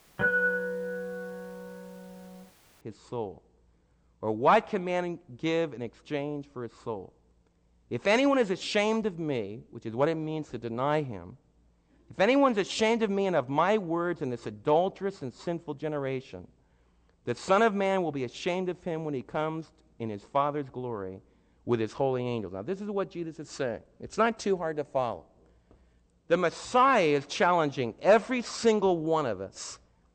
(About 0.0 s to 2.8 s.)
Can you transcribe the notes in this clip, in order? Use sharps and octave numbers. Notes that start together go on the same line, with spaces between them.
F#3 B4 F#6